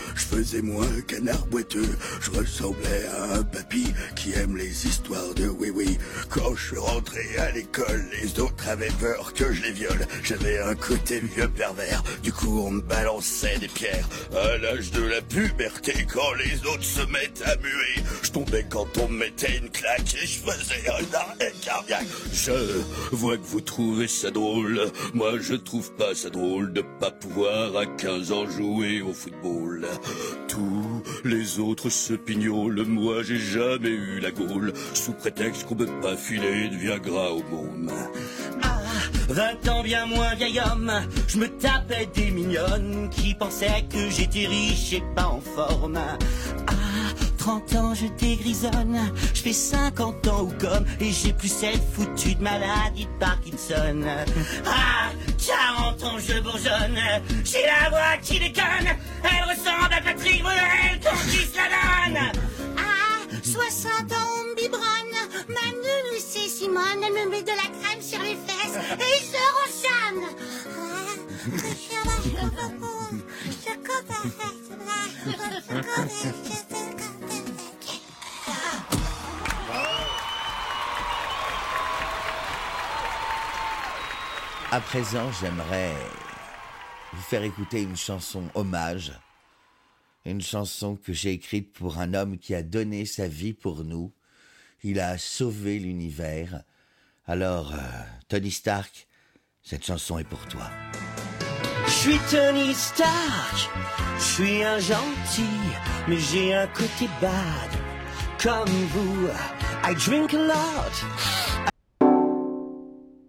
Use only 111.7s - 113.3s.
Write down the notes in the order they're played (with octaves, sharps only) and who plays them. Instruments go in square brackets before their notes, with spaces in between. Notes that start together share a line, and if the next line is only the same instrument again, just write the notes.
[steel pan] C4 D4 F#4 A4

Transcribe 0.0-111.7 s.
je faisais moins qu'un boiteux. Je ressemblais à un papy qui aime les histoires de oui-oui. Quand je suis rentré à l'école, les autres avaient peur que je les viole. J'avais un côté vieux pervers, du coup on me balançait des pierres. À l'âge de la puberté, quand les autres se mettent à muer, je tombais quand on me mettait une claque je un arrêt cardiaque. Je vois que vous trouvez ça drôle. Moi, je trouve pas ça drôle de pas pouvoir à 15 ans jouer au football. Tous les autres se pignolent. Moi, j'ai jamais eu la gaule. Sous prétexte qu'on peut pas filer de Viagra au. Ah, 20 ans bien moins vieil homme, je me tapais des mignonnes qui pensaient que j'étais riche et pas en forme. Ah, 30 ans je dégrisonne, je fais 50 ans ou comme, et j'ai plus cette foutue de maladie de Parkinson. Ah, 40 ans je bourgeonne, j'ai la voix qui déconne, elle ressemble à Patrick Bruel quand je la donne. Ah, 60 ans on me biberonne, Manu, c'est Simone, elle me met de la crème sur les fesses et je ronchonne. Ah, je À présent, j'aimerais vous faire écouter une chanson hommage, une chanson que j'ai écrite pour un homme qui a donné sa vie pour nous. Il a sauvé l'univers. Alors, euh, Tony Stark, cette chanson est pour toi. Je suis Tony Stark, je suis un gentil, mais j'ai un côté bad, comme vous. I drink a lot,